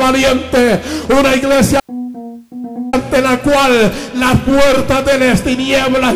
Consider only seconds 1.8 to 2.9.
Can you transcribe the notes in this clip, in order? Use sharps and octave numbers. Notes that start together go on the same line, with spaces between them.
B3
A#3
B3
A#3
B3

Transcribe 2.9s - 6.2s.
ante la cual las puertas de las tinieblas